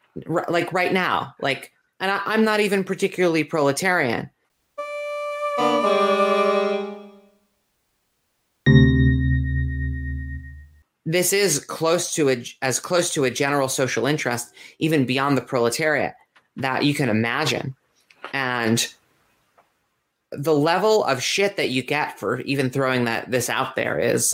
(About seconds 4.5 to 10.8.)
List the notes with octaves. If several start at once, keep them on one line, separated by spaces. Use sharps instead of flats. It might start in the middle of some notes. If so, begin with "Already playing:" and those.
D5
D3 A#3 B3
G3 G#3
D2 C3 A#6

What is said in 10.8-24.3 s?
This is close to a, as close to a general social interest, even beyond the proletariat, that you can imagine. And the level of shit that you get for even throwing that this out there is